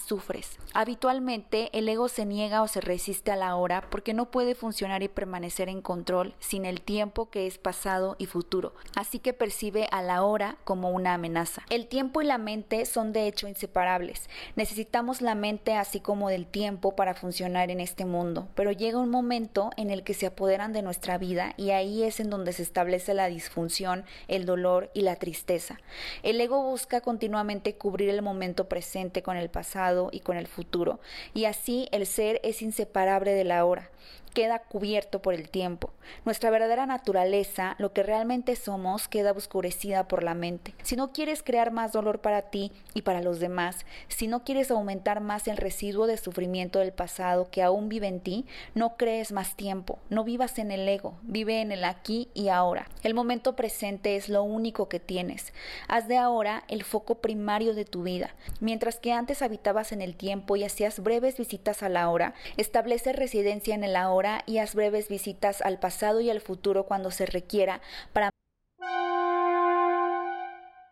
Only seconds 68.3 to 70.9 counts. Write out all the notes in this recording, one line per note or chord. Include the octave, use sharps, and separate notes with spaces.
F4 F#5 G5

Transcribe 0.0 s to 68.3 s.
sufres. Habitualmente el ego se niega o se resiste a la hora porque no puede funcionar y permanecer en control sin el tiempo que es pasado y futuro, así que percibe a la hora como una amenaza. El tiempo y la mente son de hecho inseparables. Necesitamos la mente así como del tiempo para funcionar en este mundo, pero llega un momento en el que se apoderan de nuestra vida y ahí es en donde se establece la disfunción, el dolor y la tristeza. El ego busca continuamente cubrir el momento presente con el pasado y con el futuro, y así el ser es inseparable de la hora queda cubierto por el tiempo. Nuestra verdadera naturaleza, lo que realmente somos, queda oscurecida por la mente. Si no quieres crear más dolor para ti y para los demás, si no quieres aumentar más el residuo de sufrimiento del pasado que aún vive en ti, no crees más tiempo, no vivas en el ego, vive en el aquí y ahora. El momento presente es lo único que tienes. Haz de ahora el foco primario de tu vida. Mientras que antes habitabas en el tiempo y hacías breves visitas a la hora, establece residencia en el ahora y haz breves visitas al pasado y al futuro cuando se requiera para